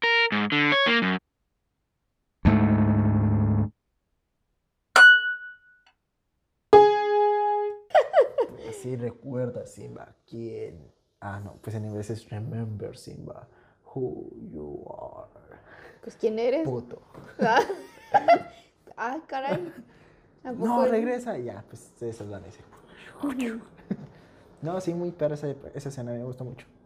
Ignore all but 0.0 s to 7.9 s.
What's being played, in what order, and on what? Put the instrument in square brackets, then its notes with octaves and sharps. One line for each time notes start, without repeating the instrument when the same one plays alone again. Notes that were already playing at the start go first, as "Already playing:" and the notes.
[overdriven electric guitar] A#4
G#2
D3
C#5
A#3
F#2
[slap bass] D2 G#2 A3
[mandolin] F#6
[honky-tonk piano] G#4